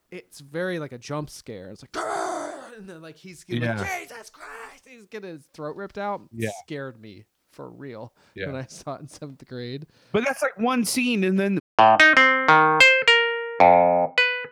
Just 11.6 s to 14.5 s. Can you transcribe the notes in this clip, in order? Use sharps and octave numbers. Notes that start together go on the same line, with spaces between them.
A2
D#4
C4
D#3
C5
A#4
F2
B4